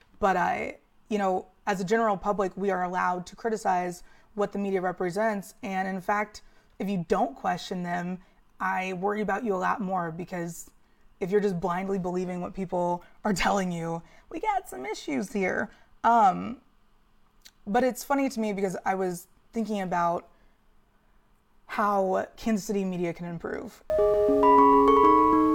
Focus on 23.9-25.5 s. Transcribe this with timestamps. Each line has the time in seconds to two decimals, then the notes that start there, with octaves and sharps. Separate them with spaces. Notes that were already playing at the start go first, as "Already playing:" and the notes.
Already playing: D#5
23.98 G#4
24.14 G#4
24.28 C#4
24.43 G#4 B5
24.58 C#4 C#6
24.73 G#4
24.88 A4 C#6
24.97 B5
25.03 D#4 C#6
25.18 A4
25.33 D#4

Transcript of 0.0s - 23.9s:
but I you know as a general public we are allowed to criticize what the media represents, and in fact, if you don't question them, I worry about you a lot more because if you're just blindly believing what people are telling you, we got some issues here. Um, but it's funny to me because I was thinking about how Kansas City media can improve.